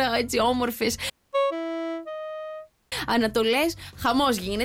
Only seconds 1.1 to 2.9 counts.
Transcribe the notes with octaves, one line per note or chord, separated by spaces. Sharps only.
C#5
E4
D#5